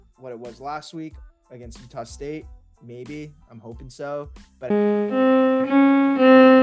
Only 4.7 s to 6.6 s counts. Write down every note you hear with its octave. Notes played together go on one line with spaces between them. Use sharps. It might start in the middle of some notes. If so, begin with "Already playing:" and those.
Already playing: G#3
C4
C#4
C4